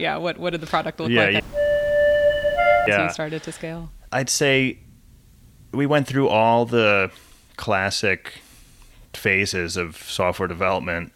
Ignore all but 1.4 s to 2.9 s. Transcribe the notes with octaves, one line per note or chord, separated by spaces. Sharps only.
D5
F5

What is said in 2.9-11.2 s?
as you started to scale? I'd say we went through all the classic phases of software development.